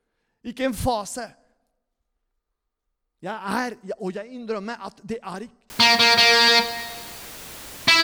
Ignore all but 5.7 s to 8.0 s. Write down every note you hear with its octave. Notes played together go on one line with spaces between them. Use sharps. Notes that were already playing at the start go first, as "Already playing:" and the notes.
A#3
A#3
A#3
E4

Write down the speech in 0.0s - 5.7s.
Ikke en fase. Jeg er, og jeg innrømmer at det er